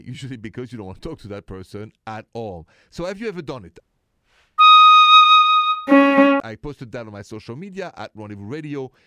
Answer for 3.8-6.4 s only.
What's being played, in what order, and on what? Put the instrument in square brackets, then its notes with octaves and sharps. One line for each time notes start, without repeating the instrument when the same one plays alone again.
[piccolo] D#6
[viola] C#4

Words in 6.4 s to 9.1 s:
I posted that on my social media at Rendezvous Radio.